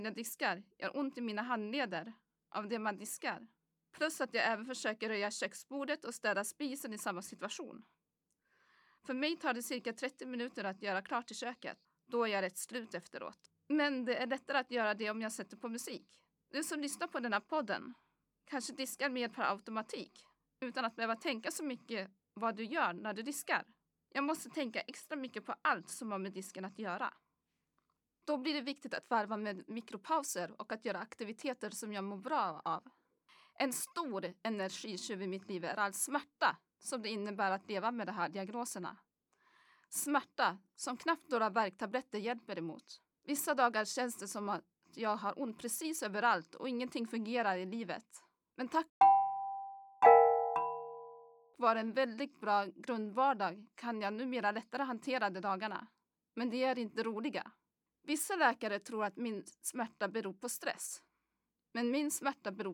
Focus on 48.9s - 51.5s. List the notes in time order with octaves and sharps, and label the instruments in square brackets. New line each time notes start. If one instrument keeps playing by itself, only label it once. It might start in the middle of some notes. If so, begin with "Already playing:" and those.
[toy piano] G5 B5
A#4 D#5 F5 G5 G#5 B5
B5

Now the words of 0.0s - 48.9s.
jag diskar gör ont i mina handleder av det man diskar. Plus att jag även försöker röja köksbordet och städa spisen i samma situation. För mig tar det cirka 30 minuter att göra klart i köket. Då är jag rätt slut efteråt. Men det är lättare att göra det om jag sätter på musik. Du som lyssnar på den här podden kanske diskar mer per automatik utan att behöva tänka så mycket vad du gör när du diskar. Jag måste tänka extra mycket på allt som har med disken att göra. Då blir det viktigt att varva med mikropauser och att göra aktiviteter som jag mår bra av. En stor energitjuv i mitt liv är all smärta som det innebär att leva med de här diagnoserna. Smärta som knappt några värktabletter hjälper emot. Vissa dagar känns det som att jag har ont precis överallt och ingenting fungerar i livet. Men tack